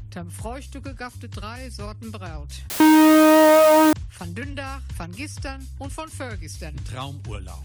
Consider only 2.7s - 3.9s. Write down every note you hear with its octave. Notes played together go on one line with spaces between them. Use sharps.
D#4